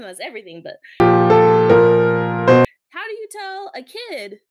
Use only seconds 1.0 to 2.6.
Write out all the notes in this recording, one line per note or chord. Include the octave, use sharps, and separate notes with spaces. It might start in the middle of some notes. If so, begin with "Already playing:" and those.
Already playing: A#2 F3 G4
A4
A#2 F3 A#4
B2 C5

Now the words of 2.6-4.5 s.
how do you tell a kid